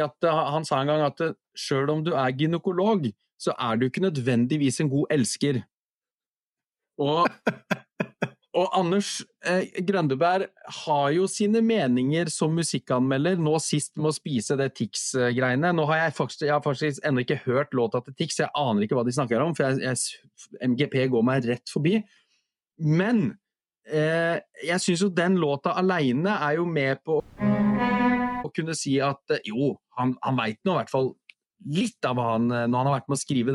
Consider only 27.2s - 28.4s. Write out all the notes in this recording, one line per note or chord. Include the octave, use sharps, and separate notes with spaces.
C3 G3 G#3
B3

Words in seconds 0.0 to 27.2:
at eh, Han sa en gang at eh, sjøl om du er gynekolog, så er du ikke nødvendigvis en god elsker. Og, og Anders eh, Grøndeberg har jo sine meninger som musikkanmelder, nå sist med å spise det Tix-greiene. Nå har jeg faktisk, jeg har faktisk ennå ikke hørt låta til Tix, jeg aner ikke hva de snakker om, for jeg, jeg, MGP går meg rett forbi. Men eh, jeg syns jo den låta aleine er jo med på